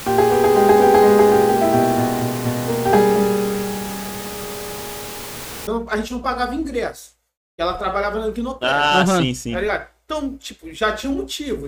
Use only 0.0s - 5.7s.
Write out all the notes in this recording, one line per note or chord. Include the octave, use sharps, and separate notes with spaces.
A#2 G4
G#4
B3 G4
G#4
G#3 G4
G#4
B3 G4
G#4
G#3 G4
G#4
A#2
G4
A#3 G4
E4
B2 G4
B2
B2
B2
A#3
G4
G3 G#4
G3